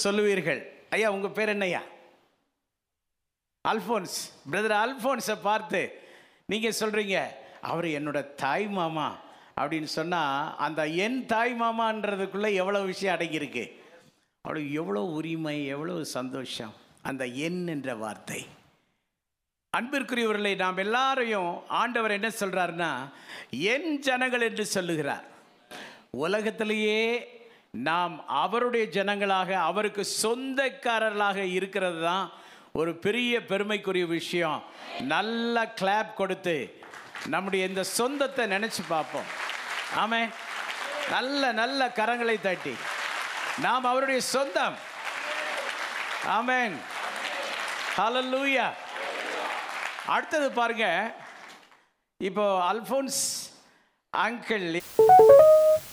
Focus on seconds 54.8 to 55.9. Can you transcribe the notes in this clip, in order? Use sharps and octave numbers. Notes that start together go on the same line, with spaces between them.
A4
F#5
A4
C#5
D#5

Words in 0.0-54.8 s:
சொல்லுவீர்கள் ஐயா உங்க பேர் என்னையா அல்ஃபோன்ஸ் பிரதர் அல்ஃபோன்ஸை பார்த்து நீங்கள் சொல்கிறீங்க அவர் என்னோட தாய் மாமா. அப்படின்னு சொன்னால் அந்த என் தாய் மாமான்றதுக்குள்ளே எவ்வளோ விஷயம் அடங்கியிருக்கு? அவளுக்கு எவ்வளோ உரிமை எவ்வளோ சந்தோஷம். அந்த என் என்ற வார்த்தை. அன்பிற்குரியவர்களை நாம் எல்லாரையும் ஆண்டவர் என்ன சொல்கிறாருன்னா என் ஜனங்கள் என்று சொல்லுகிறார். உலகத்திலேயே நாம் அவருடைய ஜனங்களாக அவருக்கு சொந்தக்காரர்களாக இருக்கிறது தான் ஒரு பெரிய பெருமைக்குரிய விஷயம். நல்ல கிளாப் கொடுத்து நம்முடைய இந்த சொந்தத்தை நினச்சி பார்ப்போம். ஆமே நல்ல நல்ல கரங்களை தட்டி. நாம் அவருடைய சொந்தம். ஆமேன். லூயா அடுத்தது பாருங்க. இப்போ அல்ஃபோன்ஸ் அங்கிள்